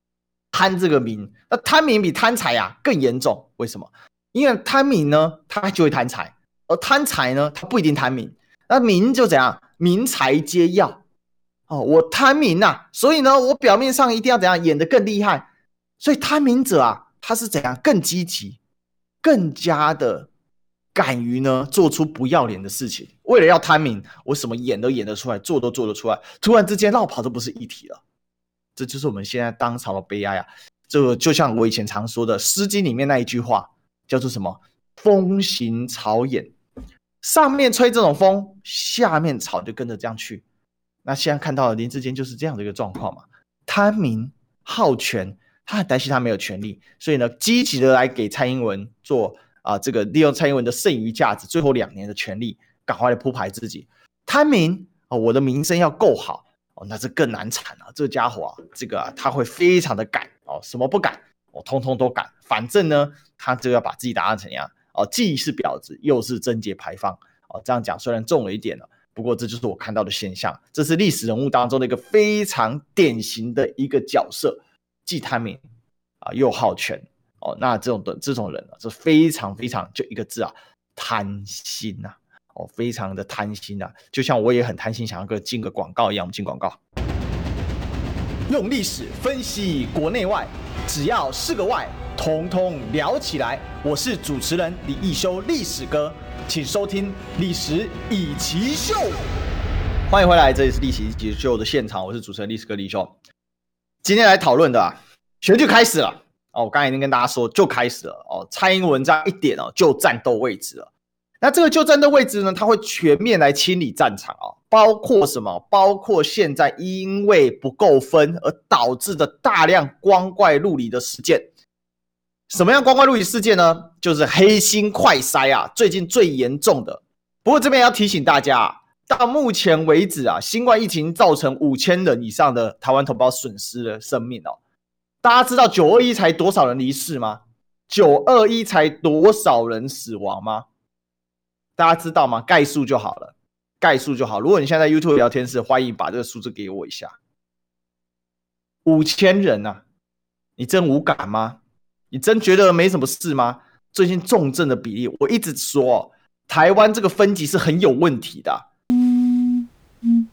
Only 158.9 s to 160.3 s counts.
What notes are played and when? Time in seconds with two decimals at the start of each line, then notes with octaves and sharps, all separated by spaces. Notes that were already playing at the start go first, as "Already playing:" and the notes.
Already playing: B3
160.03 A#3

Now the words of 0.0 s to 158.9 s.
贪这个名。那贪名比贪财啊更严重。为什么？因为贪名呢，他就会贪财；而贪财呢，他不一定贪名。那名就怎样？名财皆要。哦，我贪名呐、所以呢，我表面上一定要怎样演得更厉害，所以贪名者啊，他是怎样更积极，更加的敢于呢做出不要脸的事情。为了要贪名，我什么演都演得出来，做都做得出来，突然之间落跑都不是一体了。这就是我们现在当朝的悲哀啊！这个就像我以前常说的《诗经》里面那一句话，叫做什么？风行草偃，上面吹这种风，下面草就跟着这样去。那现在看到的林志坚就是这样的一个状况嘛，贪名好权，他很担心他没有权利，所以呢，积极的来给蔡英文做啊、这个利用蔡英文的剩余价值，最后两年的权利，赶快来铺排自己。贪名啊，我的名声要够好哦，那这更难产了、这家伙啊，这个啊，他会非常的敢哦，什么不敢，我、通通都敢。反正呢，他就要把自己打扮成样哦，既是婊子，又是贞洁牌坊哦。这样讲虽然重了一点了。不过这就是我看到的现象，这是历史人物当中的一个非常典型的一个角色，既贪名啊又好权哦，那这种的这种人啊，是非常非常就一个字啊，贪心呐、哦，非常的贪心呐、啊，就像我也很贪心，想要个进个广告一样，我们进广告，用历史分析国内外，只要是个“外”，统统聊起来。我是主持人李易修，历史哥。请收听《历史易起 SHOW》，欢迎回来，这里是《历史易起 SHOW》的现场，我是主持人历史哥李修。今天来讨论的啊，选举开始了哦，我刚才已经跟大家说，就开始了哦。蔡英文这样一点哦，就战斗位置了。那这个就战斗位置呢，它会全面来清理战场哦，包括什么？包括现在因为不够分而导致的大量光怪陆离的事件。什么样光怪陆离事件呢？就是黑心快筛啊，最近最严重的。不过这边要提醒大家啊，到目前为止啊，新冠疫情造成五千人以上的台湾同胞损失了生命哦。大家知道九二一才多少人离世吗？九二一才多少人死亡吗？大家知道吗？概述就好了，概述就好。如果你现在在 YouTube 聊天室，欢迎把这个数字给我一下。五千人啊，你真无感吗？你真觉得没什么事吗？最近重症的比例，我一直说，台湾这个分级是很有问题的。